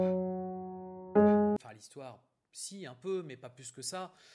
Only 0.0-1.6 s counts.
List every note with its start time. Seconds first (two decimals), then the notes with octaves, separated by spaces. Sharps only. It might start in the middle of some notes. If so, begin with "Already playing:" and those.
Already playing: F#3
1.15 G#3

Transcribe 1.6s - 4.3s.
Enfin, l'histoire, si un peu, mais pas plus que ça.